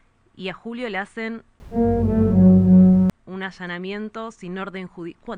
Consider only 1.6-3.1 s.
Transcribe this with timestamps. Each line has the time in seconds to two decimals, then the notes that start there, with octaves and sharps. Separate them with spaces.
1.73 G1 F#2 A#3
2.05 A3
2.35 F#3
2.67 F#3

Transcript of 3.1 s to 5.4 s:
un allanamiento sin orden judicial.